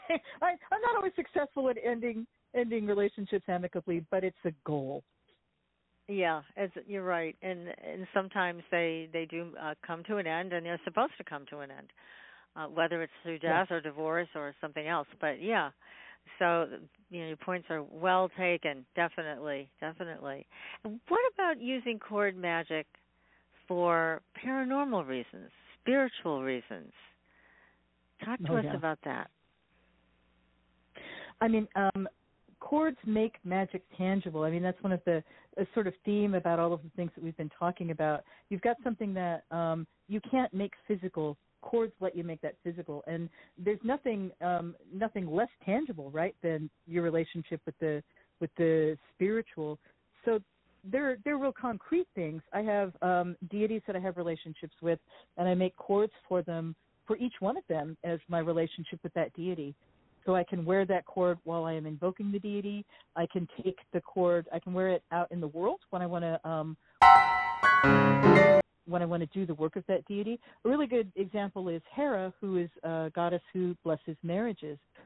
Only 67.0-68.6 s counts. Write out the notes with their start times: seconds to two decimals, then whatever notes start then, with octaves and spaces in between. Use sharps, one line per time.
67.02 F#5 G5 A#5 C6 E6 B6
67.15 B6
67.63 C#6 F#6 G#6 B6
67.84 G#2 C#3
68.23 D3 F3 G3 G#3
68.35 D5 A#6 C7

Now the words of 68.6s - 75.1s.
when I want to do the work of that deity. A really good example is Hera, who is a goddess who blesses marriages.